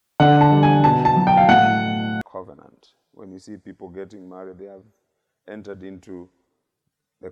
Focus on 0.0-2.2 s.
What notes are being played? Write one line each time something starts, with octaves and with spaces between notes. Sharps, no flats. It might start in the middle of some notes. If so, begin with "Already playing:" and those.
D3 F#5
A5
G3
G#5
B2 A5
A5
F#3
G5
F5
A2 F#5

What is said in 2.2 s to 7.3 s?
covenant. When you see people getting married, they have entered into the